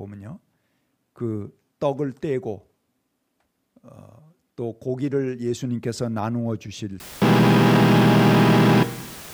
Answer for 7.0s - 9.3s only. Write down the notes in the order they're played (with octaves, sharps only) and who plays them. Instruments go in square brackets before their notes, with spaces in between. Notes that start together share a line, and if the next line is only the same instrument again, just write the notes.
[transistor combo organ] B2 D#3 E3 G3 G#3 A#3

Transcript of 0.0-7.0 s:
보면요. 그 떡을 떼고 어, 또 고기를 예수님께서 나누어 주실